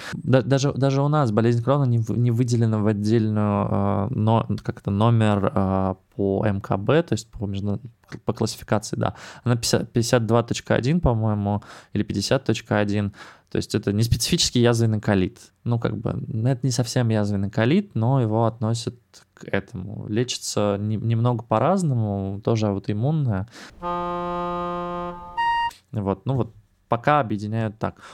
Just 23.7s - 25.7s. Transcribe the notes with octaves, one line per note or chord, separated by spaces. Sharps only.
F3
A#5